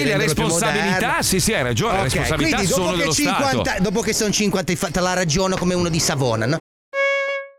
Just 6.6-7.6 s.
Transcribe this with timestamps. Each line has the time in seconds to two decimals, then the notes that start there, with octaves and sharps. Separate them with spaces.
6.94 C#5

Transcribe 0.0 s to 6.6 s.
le responsabilità, sì, sì, hai ragione, le Ok, responsabilità quindi dopo sono che dello 50 Stato. Dopo che sono 50, fa- te la ragiono come uno di Savona, no?